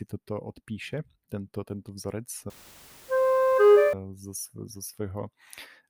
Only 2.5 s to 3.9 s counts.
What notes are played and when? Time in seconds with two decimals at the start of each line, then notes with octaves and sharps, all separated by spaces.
3.11 C5
3.59 G#4
3.77 D5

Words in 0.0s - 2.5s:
toto odpíše, tento, tento vzorec